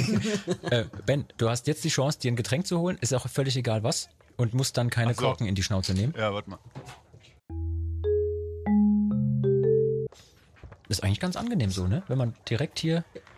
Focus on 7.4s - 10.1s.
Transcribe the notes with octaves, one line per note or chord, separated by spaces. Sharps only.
E2
G#4
G#3
C3
G4
A4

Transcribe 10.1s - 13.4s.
Ist eigentlich ganz angenehm so, ne? Wenn man direkt hier,